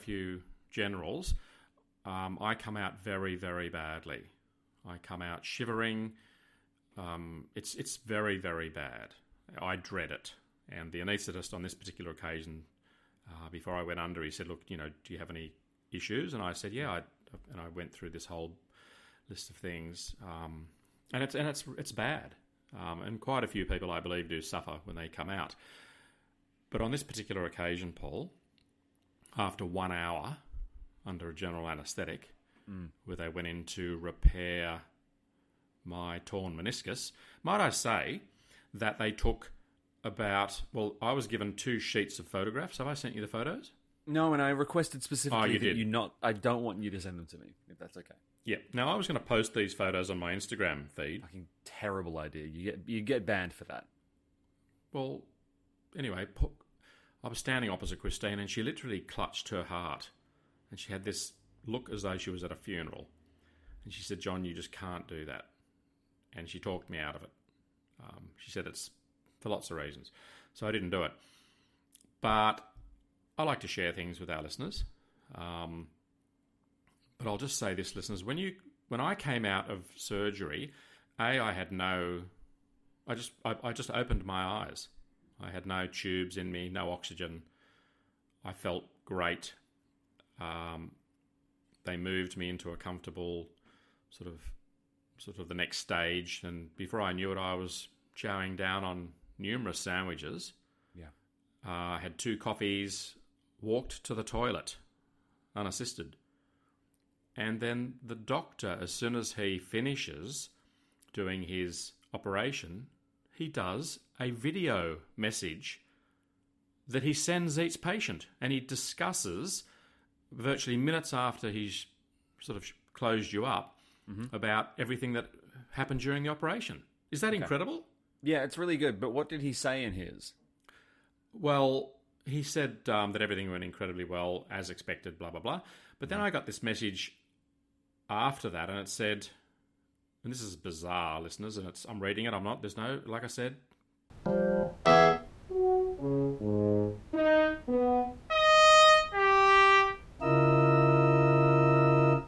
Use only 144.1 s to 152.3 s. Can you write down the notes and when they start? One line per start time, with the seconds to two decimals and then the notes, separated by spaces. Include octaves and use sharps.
144.26 F3 G3
144.86 E2 G#4 E5
145.51 F#4
145.99 C#3
146.40 G#2
147.14 D#4
147.68 B3
148.32 D#5
149.15 G4
150.21 C#3 E4 F4 A#4 D#5 E6